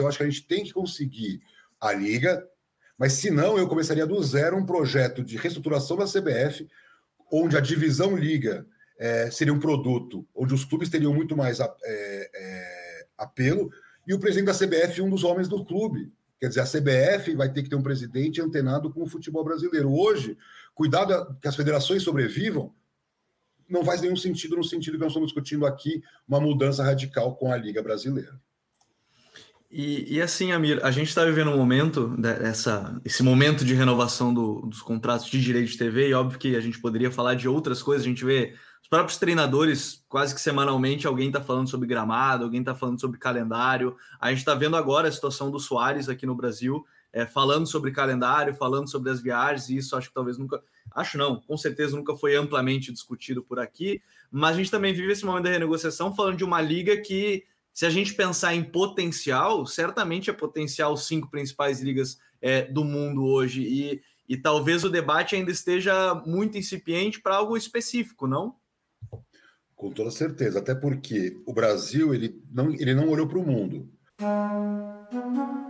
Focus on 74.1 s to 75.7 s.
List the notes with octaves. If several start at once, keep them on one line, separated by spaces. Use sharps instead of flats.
G#3
B3
C#4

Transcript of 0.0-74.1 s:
Eu acho que a gente tem que conseguir a liga, mas se não, eu começaria do zero um projeto de reestruturação da CBF, onde a divisão liga é, seria um produto, onde os clubes teriam muito mais é, é, apelo, e o presidente da CBF um dos homens do clube. Quer dizer, a CBF vai ter que ter um presidente antenado com o futebol brasileiro. Hoje, cuidado que as federações sobrevivam, não faz nenhum sentido no sentido que nós estamos discutindo aqui, uma mudança radical com a Liga Brasileira. E, e assim, Amir, a gente está vivendo um momento, esse momento de renovação do, dos contratos de direito de TV, e óbvio que a gente poderia falar de outras coisas, a gente vê os próprios treinadores, quase que semanalmente, alguém está falando sobre gramado, alguém está falando sobre calendário. A gente está vendo agora a situação do Soares aqui no Brasil, é, falando sobre calendário, falando sobre as viagens, e isso acho que talvez nunca. Acho não, com certeza nunca foi amplamente discutido por aqui, mas a gente também vive esse momento da renegociação falando de uma liga que se a gente pensar em potencial, certamente é potencial cinco principais ligas é, do mundo hoje. E, e talvez o debate ainda esteja muito incipiente para algo específico, não? Com toda certeza, até porque o Brasil ele não, ele não olhou para o mundo.